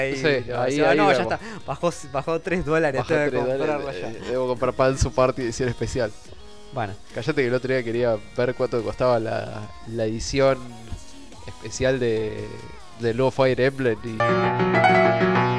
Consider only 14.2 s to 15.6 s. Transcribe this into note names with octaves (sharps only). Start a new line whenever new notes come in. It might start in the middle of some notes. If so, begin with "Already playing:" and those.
Already playing: A#2 D5
F#3
B2
F#3
A#2 E5
F#5
F#3
E5
A#2
F#3
B2